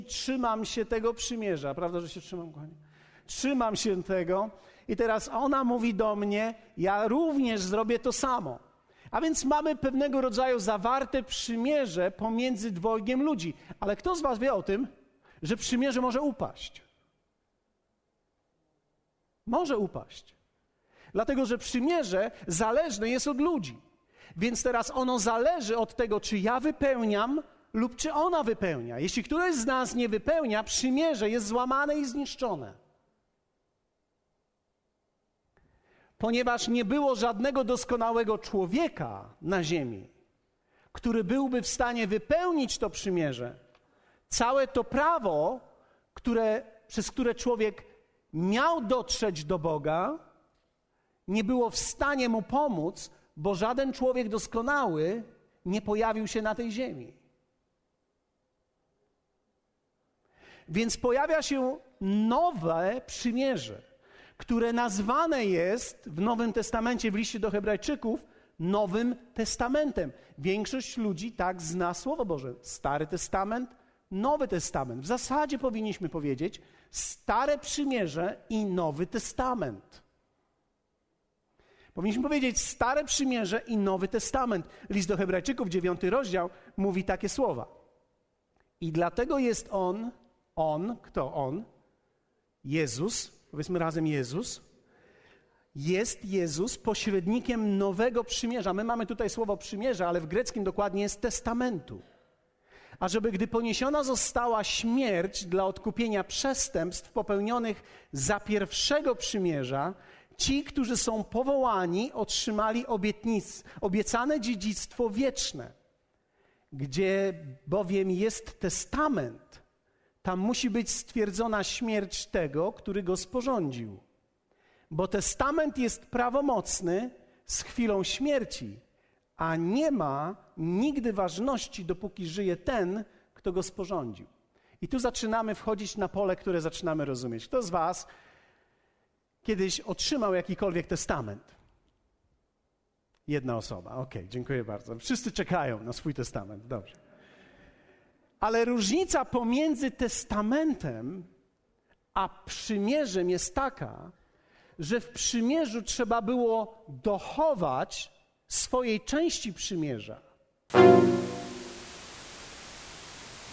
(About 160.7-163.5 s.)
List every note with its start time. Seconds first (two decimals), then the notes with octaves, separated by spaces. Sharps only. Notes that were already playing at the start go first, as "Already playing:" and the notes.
160.74 G2 B2 F#3 F4